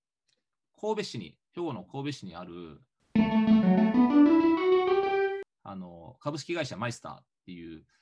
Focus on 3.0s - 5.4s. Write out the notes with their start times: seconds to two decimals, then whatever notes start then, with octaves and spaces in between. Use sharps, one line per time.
3.15 A3
3.31 A3
3.47 A3
3.63 F#3
3.77 A3
3.94 B3
4.10 D4
4.26 E4
4.40 E4
4.57 F#4
4.72 F#4
4.87 G4
5.03 G4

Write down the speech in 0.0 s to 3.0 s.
神戸市に、兵庫の神戸市にある、